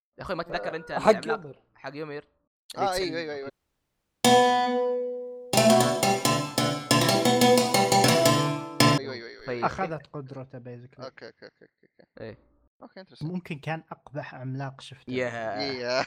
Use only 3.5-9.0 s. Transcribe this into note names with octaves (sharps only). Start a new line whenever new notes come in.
B3
G3
A3
B2
D3
G3
D3
D3
D3
E3
G3
B3
B3
B3
G3
G3
D3
E3
D3
D3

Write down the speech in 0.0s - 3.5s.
يا أخوي ما تتذكر أنت حق يومير حق يومير آه أيوه أيوه أيوه.